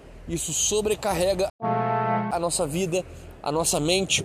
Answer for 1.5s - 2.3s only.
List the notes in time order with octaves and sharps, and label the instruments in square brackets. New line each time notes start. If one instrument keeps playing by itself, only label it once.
[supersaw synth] B2 F3 G#3 [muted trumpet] A3 [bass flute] F5